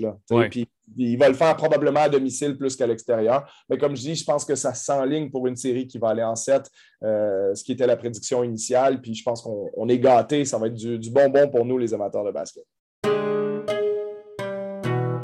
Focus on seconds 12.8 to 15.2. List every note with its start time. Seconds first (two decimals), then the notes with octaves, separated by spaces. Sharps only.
13.04 D3 G#3 G4
13.68 G#4 D#5
14.39 G3
14.83 B2 E3 F#4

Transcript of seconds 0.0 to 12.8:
Là, il va le faire probablement à domicile plus qu'à l'extérieur. Mais comme je dis, je pense que ça s'enligne pour une série qui va aller en 7, euh, ce qui était la prédiction initiale. Puis je pense qu'on est gâté. Ça va être du bonbon pour nous, les amateurs de basket